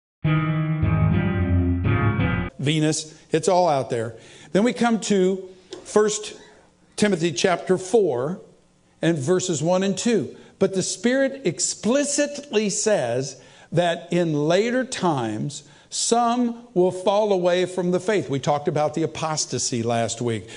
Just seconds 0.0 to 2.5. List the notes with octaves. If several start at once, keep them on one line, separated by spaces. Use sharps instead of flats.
D#3 E3
E2 G#2 D#3
F#2 F3 G3
F2
D1 G#2 C#3 F3
E1 F3 B3 C#4